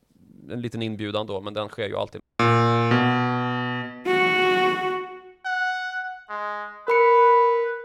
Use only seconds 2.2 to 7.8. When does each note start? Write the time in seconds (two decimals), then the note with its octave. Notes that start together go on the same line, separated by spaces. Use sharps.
2.39 A#2
2.91 B2
4.07 F#4
5.45 F#5
6.30 G#3
6.88 A#4 B4 B5 C#7